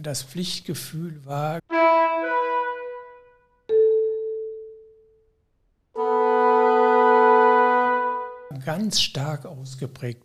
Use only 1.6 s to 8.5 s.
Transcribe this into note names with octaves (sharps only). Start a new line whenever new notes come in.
E4
B4
A4
B3 A4 B4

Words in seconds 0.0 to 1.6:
das Pflichtgefühl war